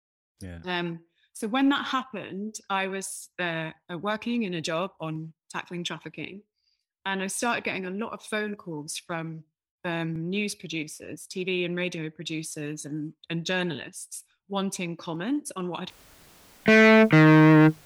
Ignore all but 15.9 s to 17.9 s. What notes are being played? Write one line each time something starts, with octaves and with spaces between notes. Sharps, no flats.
A3
D#3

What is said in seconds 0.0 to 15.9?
Yeah. Um, so when that happened, I was uh, working in a job on tackling trafficking, and I started getting a lot of phone calls from um, news producers, TV and radio producers, and, and journalists wanting comment on what had